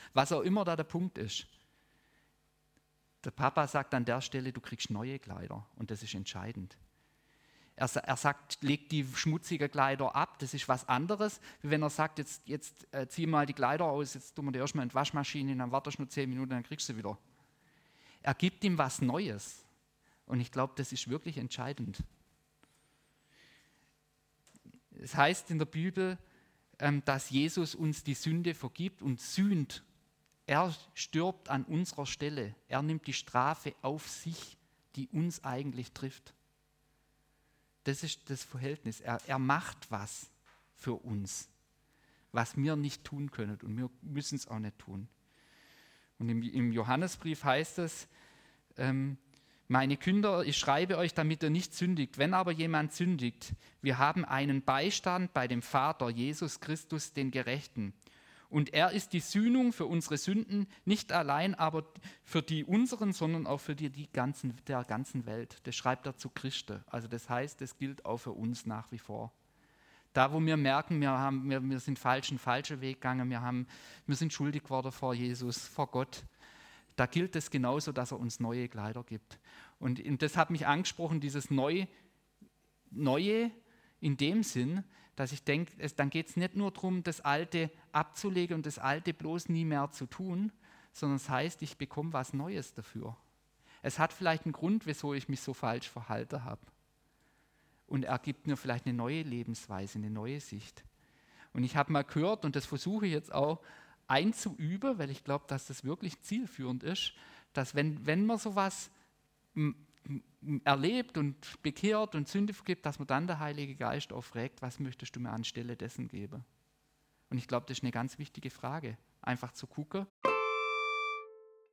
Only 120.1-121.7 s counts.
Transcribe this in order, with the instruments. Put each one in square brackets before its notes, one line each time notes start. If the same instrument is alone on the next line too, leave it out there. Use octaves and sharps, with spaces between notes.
[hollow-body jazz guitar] A4 C5 [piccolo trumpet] D6